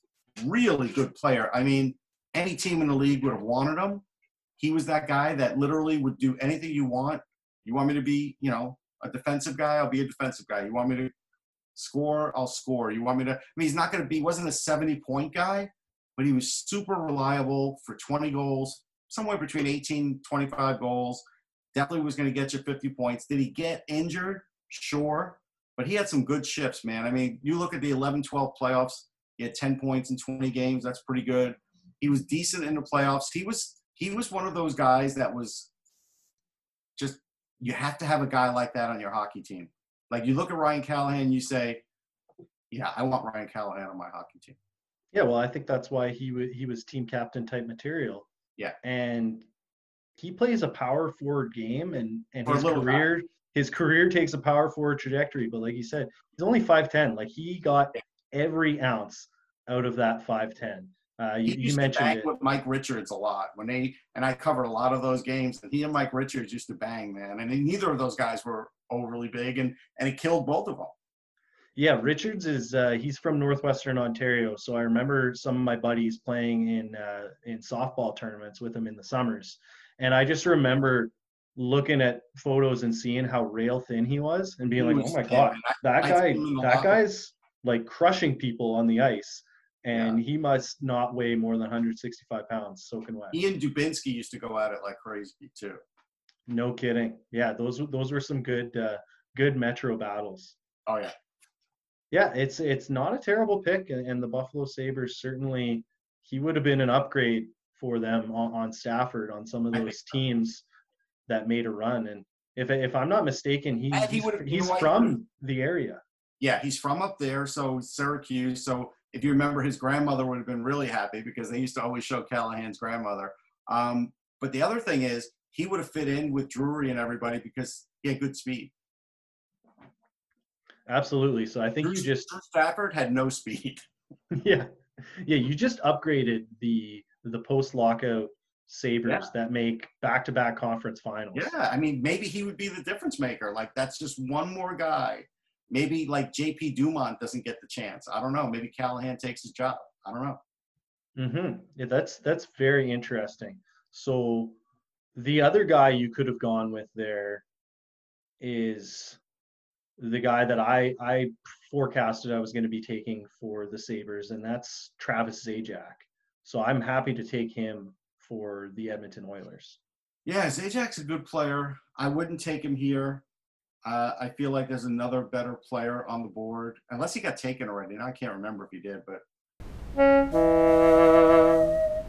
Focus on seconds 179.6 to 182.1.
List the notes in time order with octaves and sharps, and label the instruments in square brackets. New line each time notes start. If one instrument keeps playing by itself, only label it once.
[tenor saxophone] C#4
[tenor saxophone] E3 [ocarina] D#5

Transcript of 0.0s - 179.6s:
really good player. I mean, any team in the league would have wanted him. He was that guy that literally would do anything you want. You want me to be, you know, a defensive guy? I'll be a defensive guy. You want me to score? I'll score. You want me to? I mean, he's not going to be. Wasn't a seventy-point guy, but he was super reliable for twenty goals, somewhere between 18, 25 goals. Definitely was going to get you fifty points. Did he get injured? Sure, but he had some good shifts, man. I mean, you look at the 11-12 playoffs. He had ten points in twenty games. That's pretty good. He was decent in the playoffs. He was he was one of those guys that was just you have to have a guy like that on your hockey team. Like you look at Ryan Callahan, you say, Yeah, I want Ryan Callahan on my hockey team. Yeah, well, I think that's why he w- he was team captain type material. Yeah. and he plays a power forward game, and and his little guy. career his career takes a power forward trajectory. But like you said, he's only five ten. Like he got every ounce out of that five ten. Uh, you, you mentioned with Mike Richards a lot when they and I covered a lot of those games. And he and Mike Richards used to bang, man. And neither of those guys were overly big, and and it killed both of them. Yeah, Richards is uh, he's from northwestern Ontario, so I remember some of my buddies playing in uh, in softball tournaments with him in the summers, and I just remember looking at photos and seeing how rail thin he was, and being He like, "Oh my thin, god, that I guy, seen him in the that guy's like crushing people on the ice, and he must not weigh more than 165 pounds soaking wet." And Dubinsky used to go at it like crazy too. No kidding. Yeah, those those were some good uh, good metro battles. Oh yeah. Yeah, it's it's not a terrible pick, and, and the Buffalo Sabres certainly he would have been an upgrade for them on, on Stafford on some of those teams that made a run. And if if I'm not mistaken, he, he he's, he's what, from the area. Yeah, he's from up there, so Syracuse. So if you remember, his grandmother would have been really happy because they used to always show Callahan's grandmother. Um, but the other thing is, he would have fit in with Drury and everybody because he had good speed. Absolutely. So I think Drew, you just Stafford had no speed. yeah yeah you just upgraded the the post lockout Sabres Yeah. that make back to back conference finals. Yeah, I mean, maybe he would be the difference maker. Like that's just one more guy. Maybe like J.P. Dumont doesn't get the chance. I don't know. Maybe Callahan takes his job. I don't know. Mm-hmm. Yeah, that's that's very interesting. So the other guy you could have gone with there is the guy that I I forecasted I was going to be taking for the Sabres, and that's Travis Zajac. So I'm happy to take him for the Edmonton Oilers. Yeah, Zajac's a good player. I wouldn't take him here. Uh, I feel like there's another better player on the board, unless he got taken already. I can't remember if he did, but